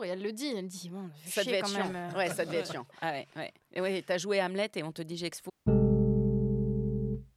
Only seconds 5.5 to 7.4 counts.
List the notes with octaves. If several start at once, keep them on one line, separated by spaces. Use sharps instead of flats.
A1 C3 G3 G#3 G4 A4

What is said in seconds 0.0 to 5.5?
Et elle le dit. Elle dit bon, ça devait être chiant. euh. Ouais, ça devait être chiant. Ah ouais, ouais. Et ouais, t'as joué Hamlet et on te dit.